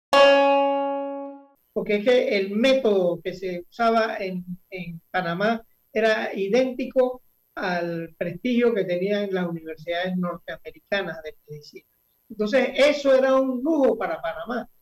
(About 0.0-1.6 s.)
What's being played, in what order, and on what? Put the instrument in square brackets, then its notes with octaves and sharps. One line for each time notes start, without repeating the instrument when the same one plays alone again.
[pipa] C#4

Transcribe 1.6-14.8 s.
porque es que el método que se usaba en, en Panamá era idéntico al prestigio que tenían las universidades norteamericanas de medicina. Entonces, eso era un lujo para Panamá.